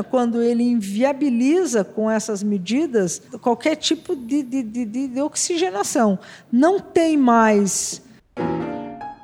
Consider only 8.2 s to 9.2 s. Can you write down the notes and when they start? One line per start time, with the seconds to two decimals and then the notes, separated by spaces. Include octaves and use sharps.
8.37 E2 A#2 E3 F#3 B3 C#4
8.60 C#3 A#3 D4
9.01 G#5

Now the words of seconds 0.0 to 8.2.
Quando ele inviabiliza com essas medidas qualquer tipo de, de, de, de oxigenação. Não tem mais